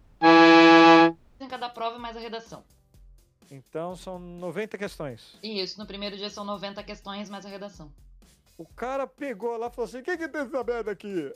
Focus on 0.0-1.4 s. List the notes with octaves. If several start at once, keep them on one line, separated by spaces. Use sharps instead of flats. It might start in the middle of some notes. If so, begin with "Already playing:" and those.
E3 G#5